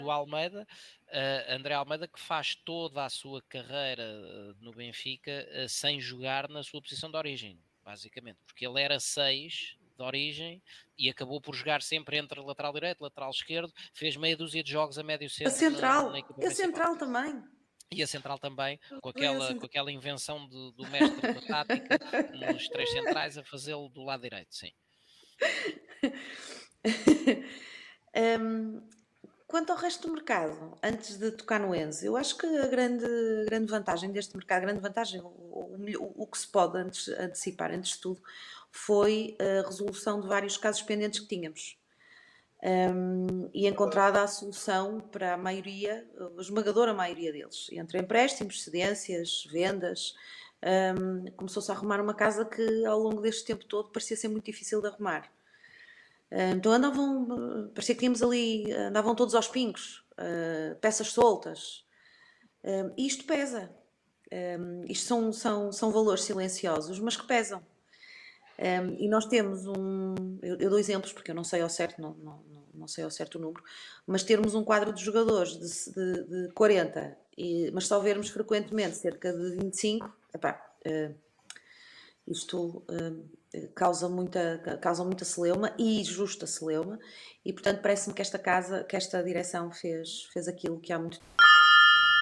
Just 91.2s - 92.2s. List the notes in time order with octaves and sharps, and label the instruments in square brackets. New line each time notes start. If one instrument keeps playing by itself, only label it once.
[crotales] F6
A6
D#6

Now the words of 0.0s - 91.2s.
do Almeida. Uh, André Almeida, que faz toda a sua carreira eh, no Benfica uh, sem jogar na sua posição de origem basicamente, porque ele era 6 de origem e acabou por jogar sempre entre lateral direito, lateral esquerdo, fez meia dúzia de jogos a médio centro. A central, na, na a central também. E a central também, com aquela, com aquela invenção do, do mestre da tática, nos três centrais, a fazê-lo do lado direito, sim. um, Quanto ao resto do mercado, antes de tocar no Enzo, eu acho que a grande, grande vantagem deste mercado, a grande vantagem, o, o, o que se pode antes, antecipar antes de tudo, foi a resolução de vários casos pendentes que tínhamos. Um, e encontrada a solução para a maioria, a esmagadora maioria deles, entre empréstimos, cedências, vendas. Um, Começou-se a arrumar uma casa que ao longo deste tempo todo parecia ser muito difícil de arrumar. então andavam, parecia que tínhamos ali, andavam todos aos pingos, peças soltas. isto pesa. isto são, são, são valores silenciosos, mas que pesam. E nós temos um. Eu, eu, dou exemplos porque eu não sei ao certo, não, não, não sei ao certo o número, mas termos um quadro de jogadores de, de, de 40, e, mas só vermos frequentemente cerca de 25, epá, uh, isto uh, causa muita, causa muita celeuma e justa celeuma, e portanto parece-me que esta casa, que esta direção fez, fez aquilo que há muito